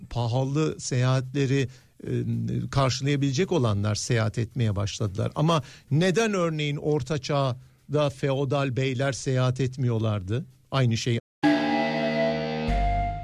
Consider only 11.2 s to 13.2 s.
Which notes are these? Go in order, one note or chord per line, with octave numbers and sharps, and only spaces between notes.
D#2 D4 E5
G1 F5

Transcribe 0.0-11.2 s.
pahalı seyahatleri e, karşılayabilecek olanlar seyahat etmeye başladılar. Ama neden örneğin Orta Çağ'da feodal beyler seyahat etmiyorlardı? Aynı şey